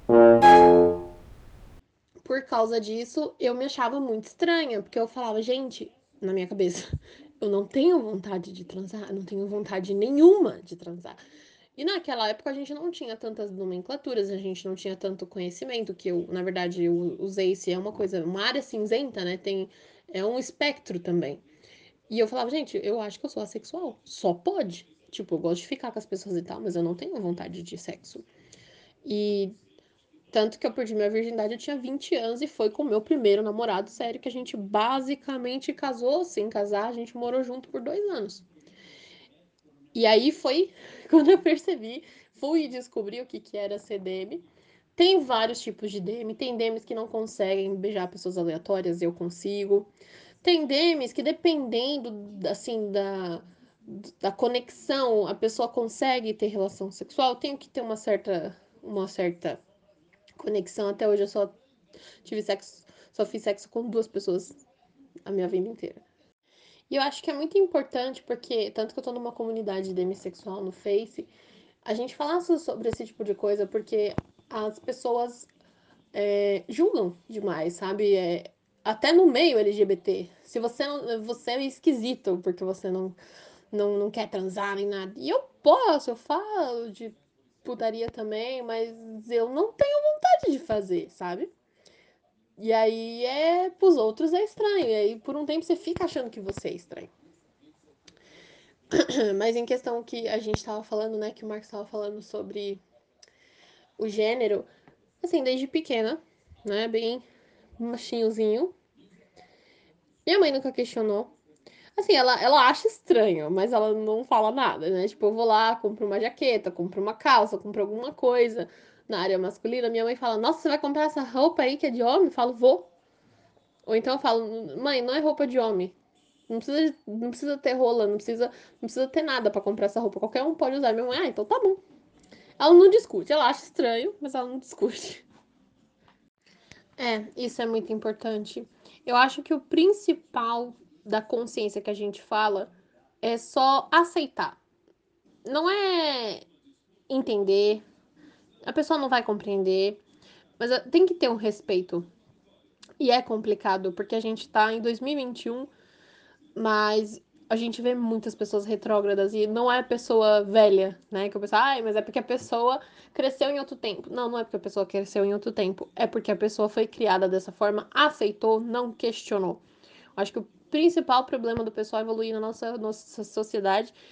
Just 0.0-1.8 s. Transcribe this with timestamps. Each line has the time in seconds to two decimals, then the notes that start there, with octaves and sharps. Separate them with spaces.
0.09 A#2
0.41 F2 G#5